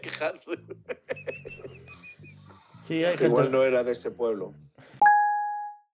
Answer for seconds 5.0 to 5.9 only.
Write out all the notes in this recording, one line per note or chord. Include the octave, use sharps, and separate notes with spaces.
G#5 G#6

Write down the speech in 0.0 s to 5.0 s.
quejarse. Sí, hay gente. Igual no era de ese pueblo.